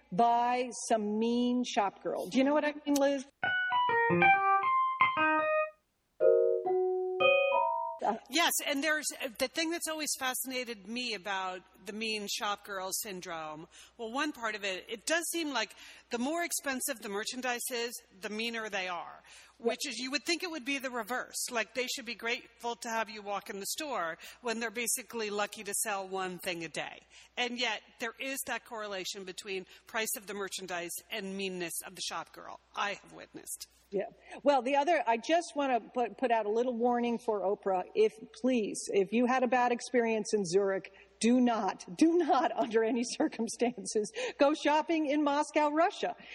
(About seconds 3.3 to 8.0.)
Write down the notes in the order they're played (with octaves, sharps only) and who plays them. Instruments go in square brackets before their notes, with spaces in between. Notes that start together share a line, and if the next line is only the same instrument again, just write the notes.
[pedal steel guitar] F#5
B5
A#4
F3
G5
G4
C6
C6
D#4
D#5
[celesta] F#4 A#4 C5 D#5
F#4 F#5
C5 C#5 F#5 D#6 D#7 G7
E5 A#5 B5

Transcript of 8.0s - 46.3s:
Uh, yes, and there's the thing that's always fascinated me about the mean shop girl syndrome. Well, one part of it, it does seem like the more expensive the merchandise is, the meaner they are. Which is, you would think it would be the reverse. Like they should be grateful to have you walk in the store when they're basically lucky to sell one thing a day. And yet, there is that correlation between price of the merchandise and meanness of the shop girl. I have witnessed. Yeah. Well, the other, I just want to put, put out a little warning for Oprah. If, please, if you had a bad experience in Zurich, do not, do not, under any circumstances, go shopping in Moscow, Russia.